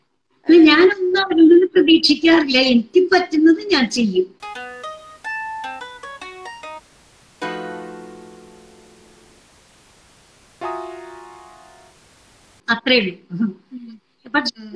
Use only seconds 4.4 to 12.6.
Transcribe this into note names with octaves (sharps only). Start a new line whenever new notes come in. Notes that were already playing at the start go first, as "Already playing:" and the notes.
G#4
B3
D#5
A5
C4
B4
C#5
F#4
A#5
D#4
F3 A3 D#4 F4 F#4 B4
F4 F#4 E5 G#5 A#5 D#6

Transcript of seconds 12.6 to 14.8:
അത്രേ ഉള്ളൂ. പക്ഷെ